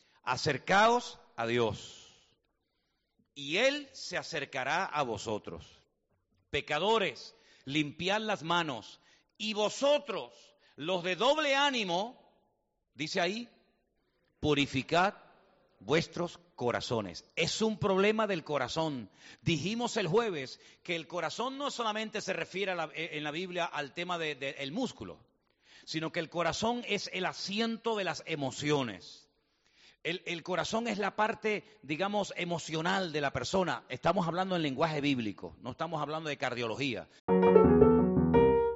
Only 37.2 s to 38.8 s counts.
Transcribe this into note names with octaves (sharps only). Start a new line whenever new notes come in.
F#3 A#4
A#4
F#3
A4
E2 G#4
E2 A4
F#3
E2
C2 A#4